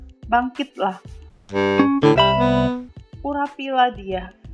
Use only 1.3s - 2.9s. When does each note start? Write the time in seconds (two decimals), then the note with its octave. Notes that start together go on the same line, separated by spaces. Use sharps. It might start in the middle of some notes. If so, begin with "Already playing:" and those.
1.52 G2
1.79 C#4
2.03 A2 D3
2.16 C2 G3 E5 B5
2.37 B3